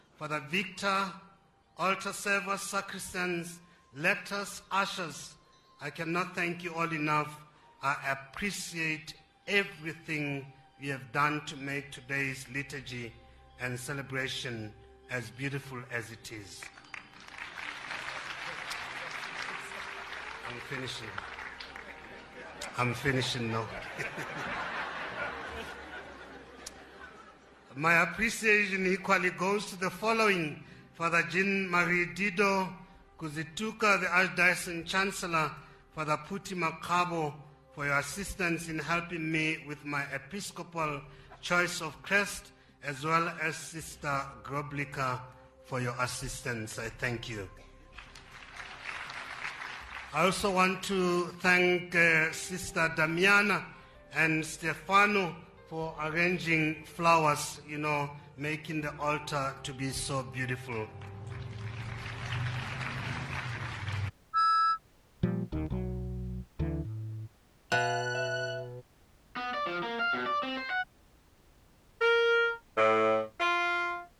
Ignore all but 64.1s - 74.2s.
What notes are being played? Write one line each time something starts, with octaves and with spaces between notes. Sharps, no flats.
E6 G#6
A#2 F3 G3
D#1 D#2 D#3
B1 F#3
D2 D3 E3
A2
B2 F5 F#6
E5
B3
D5
F3
A#3
F5
B2
D5
C4
C5
F#5
A#4
A2
F4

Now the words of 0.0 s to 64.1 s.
Father Victor, altar servers, sacristans, lectors, ushers, I cannot thank you all enough. I appreciate everything you have done to make today's liturgy and celebration as beautiful as it is. I'm finishing. I'm finishing now. My appreciation equally goes to the following Father Jean Marie Dido Kuzituka, the Archdiocesan Chancellor, Father Puti Makabo, for your assistance in helping me with my episcopal choice of crest, as well as Sister Groblika for your assistance. I thank you. I also want to thank uh, Sister Damiana and Stefano for arranging flowers, you know, making the altar to be so beautiful.